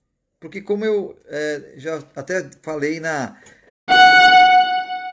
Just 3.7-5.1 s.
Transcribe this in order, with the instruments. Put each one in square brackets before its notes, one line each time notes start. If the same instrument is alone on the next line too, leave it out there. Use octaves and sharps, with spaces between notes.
[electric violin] F#5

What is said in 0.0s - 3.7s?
Porque como eu é, já até falei na,